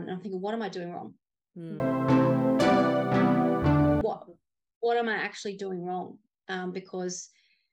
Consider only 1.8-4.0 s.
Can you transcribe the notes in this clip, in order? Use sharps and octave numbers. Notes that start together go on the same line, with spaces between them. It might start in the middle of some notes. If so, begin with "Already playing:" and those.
Already playing: C3 E3 A3 C4 E4 C5 E5
C3 E3 A3 C4 E4
C3 E3 G3 B3 E4 D5 F#5
C3 E3 G3 B3 E4
E2 D3 A3 D4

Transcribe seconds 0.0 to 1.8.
And i'm thinking what am i doing wrong? Mm.